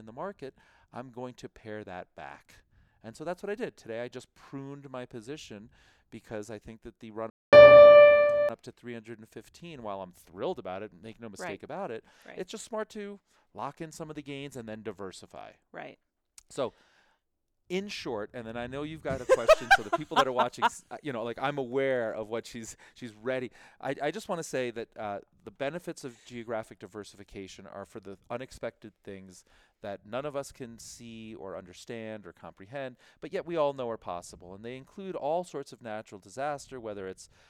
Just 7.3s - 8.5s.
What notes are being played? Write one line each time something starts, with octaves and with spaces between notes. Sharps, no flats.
D5